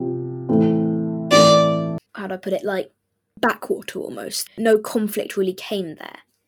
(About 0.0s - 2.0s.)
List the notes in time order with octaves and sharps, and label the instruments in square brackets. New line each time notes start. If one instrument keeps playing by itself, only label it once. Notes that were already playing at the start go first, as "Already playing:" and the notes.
Already playing: [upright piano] C3 F3 C4
A2 E3 A3 C4
[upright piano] A2 E3 A3 C4 [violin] D5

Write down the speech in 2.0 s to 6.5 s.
how do I put it, like backwater almost. No conflict really came there